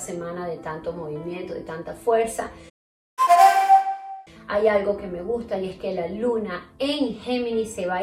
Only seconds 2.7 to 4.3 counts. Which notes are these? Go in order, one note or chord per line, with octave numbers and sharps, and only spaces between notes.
C6
F5
G5